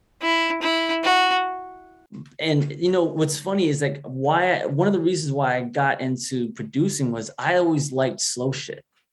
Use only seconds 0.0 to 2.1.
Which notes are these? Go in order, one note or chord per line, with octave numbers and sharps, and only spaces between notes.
E4
E4
F#4